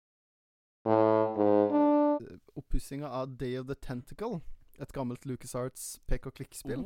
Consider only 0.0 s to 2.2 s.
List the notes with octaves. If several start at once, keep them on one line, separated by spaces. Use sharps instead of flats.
A2
G#2
D4